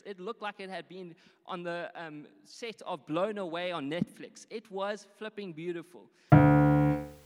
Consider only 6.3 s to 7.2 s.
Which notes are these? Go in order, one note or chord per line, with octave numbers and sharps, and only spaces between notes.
D2